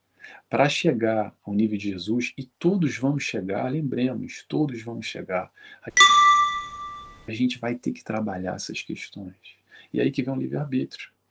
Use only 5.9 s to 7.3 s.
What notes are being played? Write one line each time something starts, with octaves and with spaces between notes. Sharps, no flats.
D6 B6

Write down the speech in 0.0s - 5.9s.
Para chegar ao nível de Jesus, e todos vamos chegar, lembremos, todos vamos chegar, a